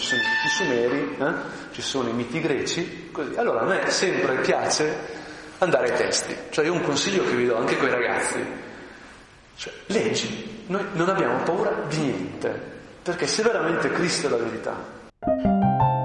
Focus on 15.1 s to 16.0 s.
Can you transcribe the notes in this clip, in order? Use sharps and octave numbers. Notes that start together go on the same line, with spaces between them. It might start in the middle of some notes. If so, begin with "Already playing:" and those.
F5
C4 D#5
G3 F5
C3 G5
C3 A5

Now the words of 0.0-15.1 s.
ci sono i miti sumeri, eh? ci sono i miti greci, così. Allora a me sempre piace andare ai testi, cioè io un consiglio che vi do anche con i ragazzi, cioè leggi, noi non abbiamo paura di niente, perché se veramente Cristo è la verità,